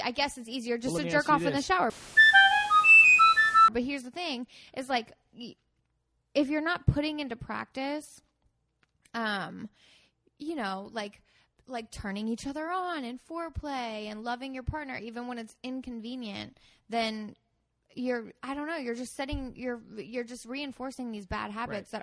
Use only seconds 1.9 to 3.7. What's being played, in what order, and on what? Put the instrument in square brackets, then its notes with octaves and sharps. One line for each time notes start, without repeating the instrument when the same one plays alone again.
[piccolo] A6
G5
G#5
D#6
E7
D#7
E6
A6
E6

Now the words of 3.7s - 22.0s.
But here's the thing is like, if you're not putting into practice, um, you know, like like turning each other on and foreplay and loving your partner even when it's inconvenient, then you're I don't know, you're just setting you're you're just reinforcing these bad habits that